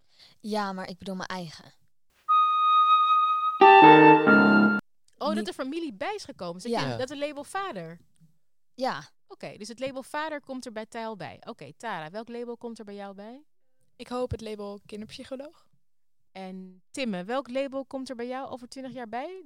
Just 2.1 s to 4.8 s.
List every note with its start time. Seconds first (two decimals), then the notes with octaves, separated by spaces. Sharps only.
2.29 D#6
3.61 G4 A5
3.82 D#3 A4 A#4
4.27 C#2 G#2 F6